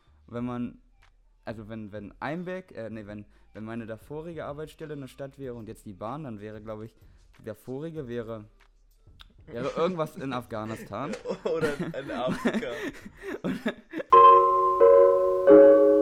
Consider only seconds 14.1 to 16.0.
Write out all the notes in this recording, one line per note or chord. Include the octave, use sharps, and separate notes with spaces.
F#4 A#4 C#5 C6
F#4 A#4 C#5
D#4 G#4 C#5